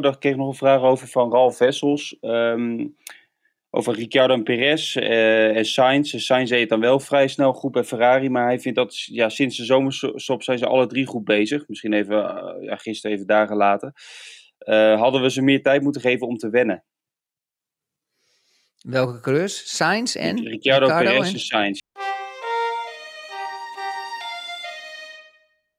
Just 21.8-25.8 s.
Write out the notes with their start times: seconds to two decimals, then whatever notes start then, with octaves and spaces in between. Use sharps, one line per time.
21.98 G4 C5
22.42 A#4 F5
22.87 D#5
23.31 G4 A#5
23.76 G4 A#5
24.20 F5
24.65 D#5